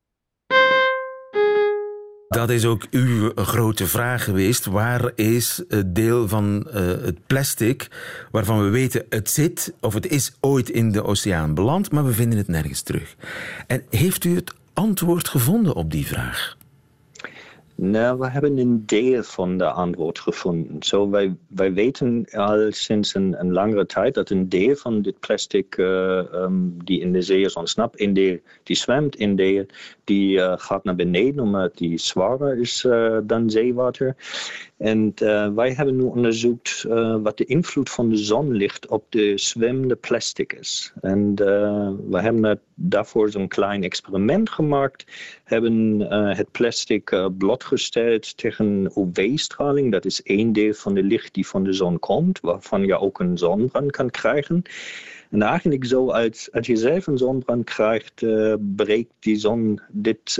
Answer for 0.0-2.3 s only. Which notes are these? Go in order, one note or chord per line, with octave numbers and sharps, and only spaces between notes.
C5
G#4